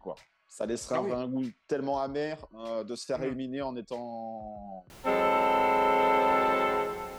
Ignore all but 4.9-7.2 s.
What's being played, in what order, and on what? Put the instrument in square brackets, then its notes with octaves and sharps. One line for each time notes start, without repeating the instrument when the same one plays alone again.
[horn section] E3 F#3 G#3 C4 A4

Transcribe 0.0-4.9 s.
quoi. Ça laisserait Ah un, oui. un goût tellement amer euh, de se faire Mm. éliminer en, étant...